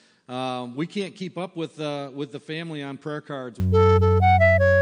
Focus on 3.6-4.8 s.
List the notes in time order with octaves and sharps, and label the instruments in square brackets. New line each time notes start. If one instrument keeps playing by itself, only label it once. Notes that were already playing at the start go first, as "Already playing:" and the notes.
Already playing: [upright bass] F#2
[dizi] A4
A4
F#5
E5
C#5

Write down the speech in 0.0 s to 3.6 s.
um, we can't keep up with uh, with the family on prayer cards.